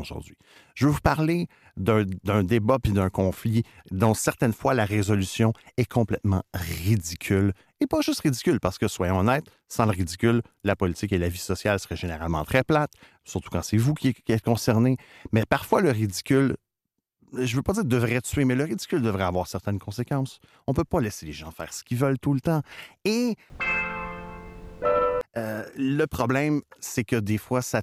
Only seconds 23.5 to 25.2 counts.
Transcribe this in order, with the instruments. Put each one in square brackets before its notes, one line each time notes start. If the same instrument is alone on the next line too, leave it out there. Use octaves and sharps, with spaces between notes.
[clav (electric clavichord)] F3 A3 C5
[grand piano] B4 D5 E6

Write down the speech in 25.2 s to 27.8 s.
euh, le problème, c'est que des fois, ça